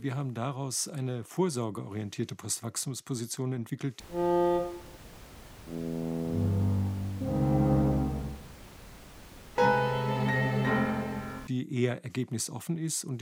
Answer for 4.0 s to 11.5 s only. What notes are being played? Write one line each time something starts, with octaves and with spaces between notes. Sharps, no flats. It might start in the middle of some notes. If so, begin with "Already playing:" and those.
F3
E2
G1
F1 C#2 D#3 C4
C3 G#3 A4 B4 G#5 A#5
A#6
F1 C4 A#6